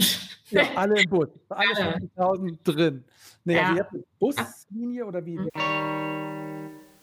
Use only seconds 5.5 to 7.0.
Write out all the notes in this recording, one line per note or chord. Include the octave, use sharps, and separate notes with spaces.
D#3 G3 C#5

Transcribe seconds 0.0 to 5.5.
Ja, alle im Bus, alle 20.000 drin. Nee, ja. also ihr habt eine Buslinie oder wie, wie mhm.